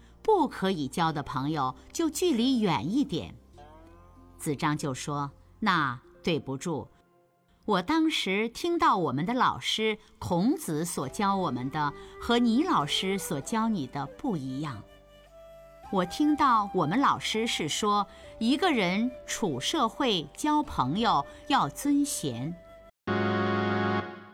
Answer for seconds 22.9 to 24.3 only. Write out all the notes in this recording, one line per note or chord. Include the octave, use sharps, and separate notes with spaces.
G#2 F#3 G#3 C#4 F4 F#4